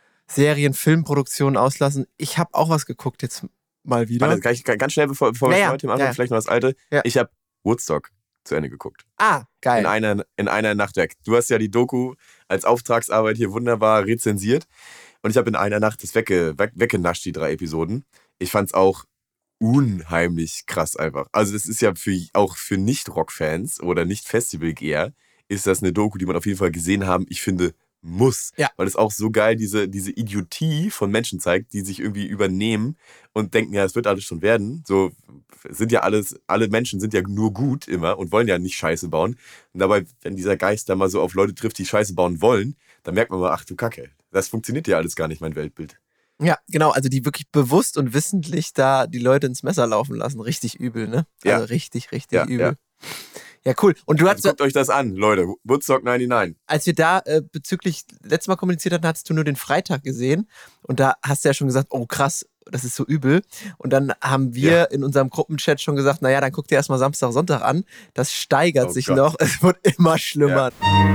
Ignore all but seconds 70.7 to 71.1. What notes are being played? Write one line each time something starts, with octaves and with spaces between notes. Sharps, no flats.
G2 D#3 A#5